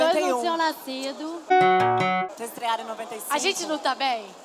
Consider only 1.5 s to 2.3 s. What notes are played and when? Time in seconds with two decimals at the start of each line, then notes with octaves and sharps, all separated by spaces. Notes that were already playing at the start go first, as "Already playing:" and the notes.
Already playing: F#4
1.61 F#3
1.80 A#2
2.00 F#3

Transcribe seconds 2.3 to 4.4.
Vocês estrearam em 95. A gente não tá bem?